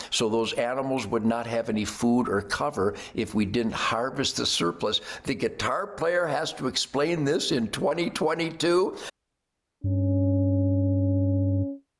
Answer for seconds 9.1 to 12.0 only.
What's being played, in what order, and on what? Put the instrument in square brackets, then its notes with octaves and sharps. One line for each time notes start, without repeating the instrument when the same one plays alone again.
[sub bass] G2 [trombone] C#4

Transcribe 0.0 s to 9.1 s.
So those animals would not have any food or cover if we didn't harvest the surplus. The guitar player has to explain this in 2022.